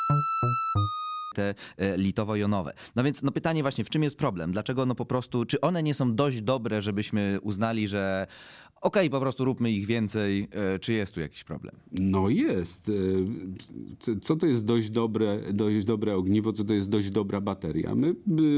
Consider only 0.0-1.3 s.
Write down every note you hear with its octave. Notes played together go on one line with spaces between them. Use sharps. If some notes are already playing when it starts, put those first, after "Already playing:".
Already playing: E6
D3
B2
G#2 D#6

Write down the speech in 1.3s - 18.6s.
te e, litowo-jonowe. No więc no pytanie właśnie, w czym jest problem? Dlaczego no po prostu, czy one nie są dość dobre, żebyśmy uznali, że okej, po prostu róbmy ich więcej, e, czy jest tu jakiś problem? No jest. E, Co to jest dość dobre, dość dobre ogniwo, co to jest dość dobra bateria? My